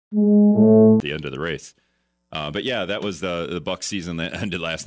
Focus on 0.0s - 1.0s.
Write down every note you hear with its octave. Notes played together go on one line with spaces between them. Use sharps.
G#3
A2 A3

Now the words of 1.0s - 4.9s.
the end of the race. Uh, but yeah, that was the the Buck season that ended last